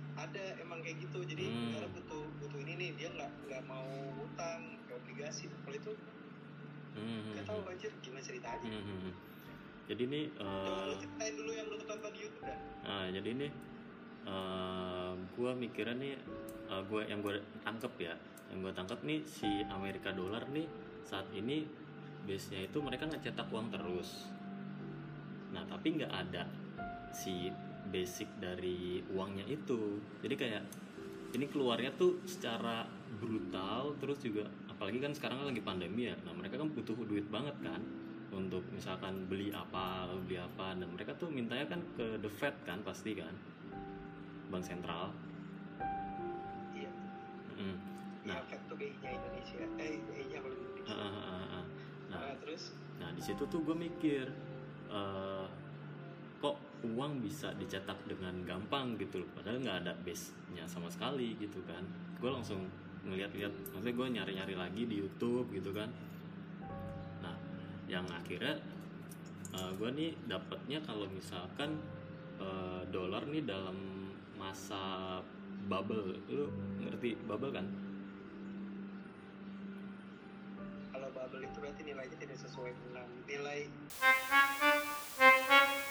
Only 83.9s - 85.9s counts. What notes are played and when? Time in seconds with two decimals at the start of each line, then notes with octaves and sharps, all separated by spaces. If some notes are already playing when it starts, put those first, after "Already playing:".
84.01 C4 C5
84.30 C#4 C#5
84.60 D4 D5
85.19 C4 C5
85.48 C#4 C#5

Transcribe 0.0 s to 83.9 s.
ada emang kayak gitu. Jadi Hmm. negara butuh butuh ini nih dia nggak nggak mau utang ke obligasi. Kalau itu Hmm, nggak tahu anjir gimana ceritanya hmm, hmm, hmm. Jadi ini lu ceritain dulu yang lu tonton di YouTube dah. Nah, jadi ini eh gua mikirnya nih eh, gua yang gua tangkep ya, yang gua tangkep nih si Amerika dolar nih saat ini base-nya itu mereka ngecetak uang terus. Nah, tapi nggak ada si basic dari uangnya itu. Jadi kayak ini keluarnya tuh secara brutal terus juga apalagi kan sekarang lagi pandemi ya. Nah, mereka kan butuh duit banget kan untuk misalkan beli apa, beli apa dan mereka tuh mintanya kan ke the Fed kan pasti kan. Bank sentral. iya Mm. nah. Nah. Fed tuh Indonesia eh BI-nya kalau di Ah, ah, ah, ah. Nah, Nah, terus Nah di situ tuh gue mikir kok uang bisa dicetak dengan gampang gitu loh, padahal nggak ada base-nya sama sekali gitu kan. Gue langsung ngeliat-liat, maksudnya gue nyari-nyari lagi di YouTube gitu kan. Nah yang akhirnya gue nih dapetnya kalau misalkan eh, dolar nih dalam masa bubble, lu ngerti bubble kan? kalau bubble itu berarti nilainya tidak sesuai dengan nilai